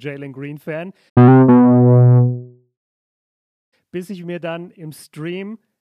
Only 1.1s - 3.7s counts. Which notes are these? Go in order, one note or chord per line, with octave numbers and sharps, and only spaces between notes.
B2
C3
B2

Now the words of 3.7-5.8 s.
bis ich mir dann im Stream